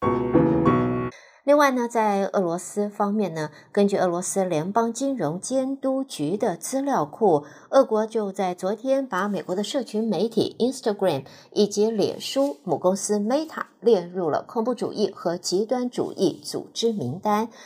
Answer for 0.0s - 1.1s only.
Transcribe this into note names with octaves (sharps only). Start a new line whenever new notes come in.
C#2 B2 C#6
E1 D#2 C#3 E3
B1 B2 C#6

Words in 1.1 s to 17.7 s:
另外呢，在俄罗斯方面呢，根据俄罗斯联邦金融监督局的资料库，俄国就在昨天把美国的社群媒体 Instagram 以及脸书母公司 Meta 列入了恐怖主义和极端主义组织名单。